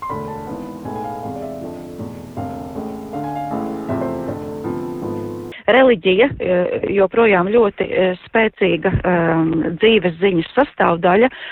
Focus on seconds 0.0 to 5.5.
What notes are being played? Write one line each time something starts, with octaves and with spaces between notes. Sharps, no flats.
C6
E1 D2 D3 B5
A5
G#1 G#2 E3 B3
B1 A2 G#3 B3 G#5
G#5
F5
E2 C3 G#3 F5
D5
E5
F2 D3 F3
F1 E2 B2
E1 D2 C3 F5
A1 A2 G#3
D2 D3 A3 F5
G#5
F5
A1 A2 E3 G#3
F1 E2 C3 F3 A3 E5
C5
F1 F2 D3 A3 A4
D2 C3 F3 B3
G#1 G#2 F3 B3 A4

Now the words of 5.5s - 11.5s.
reliģija uh, joprojām ļoti uh, spēcīga um, dzīves ziņas sastāvdaļa,